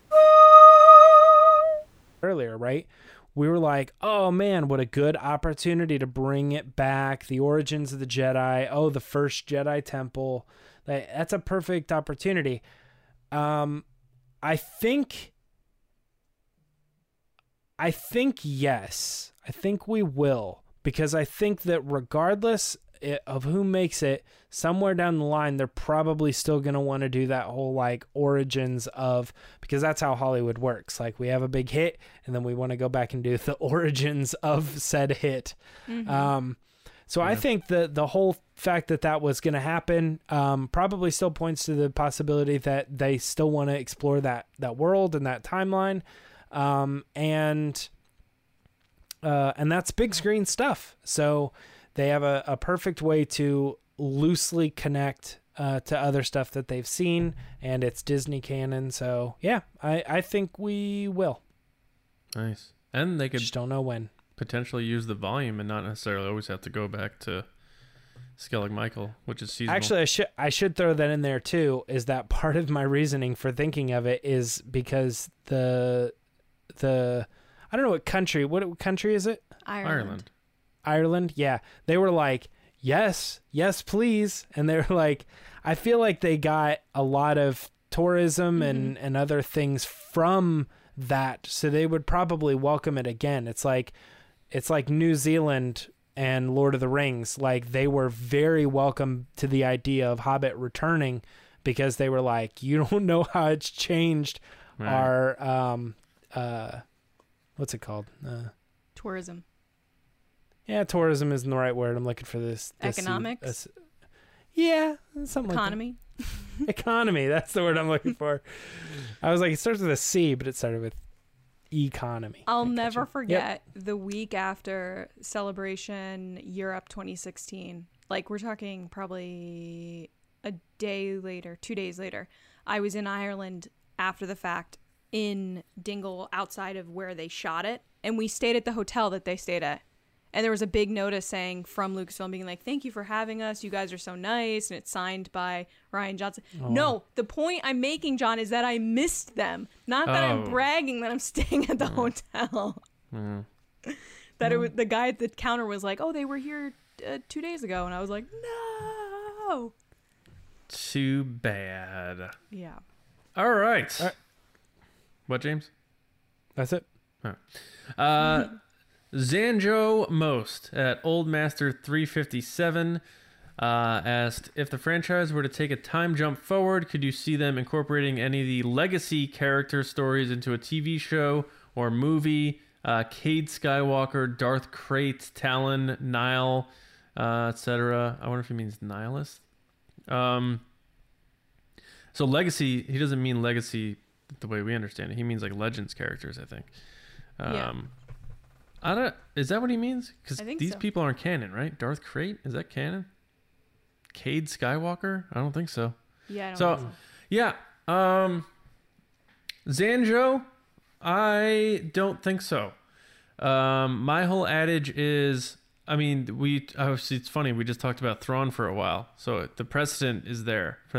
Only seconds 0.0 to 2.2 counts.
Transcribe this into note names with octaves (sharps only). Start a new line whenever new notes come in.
D#5 D#6